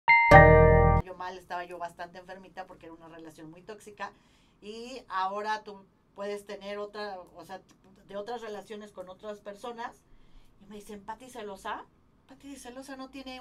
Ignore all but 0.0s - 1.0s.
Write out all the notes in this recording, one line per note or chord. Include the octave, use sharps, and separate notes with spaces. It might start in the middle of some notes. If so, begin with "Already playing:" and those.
A#5 C7
E1 D#3 D5 G5 A#6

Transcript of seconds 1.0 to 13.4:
yo mal, estaba yo bastante enfermita porque era una relación muy tóxica y ahora tú puedes tener otra, o sea, de otras relaciones con otras personas y me dicen, Pati celosa, Pati celosa no tiene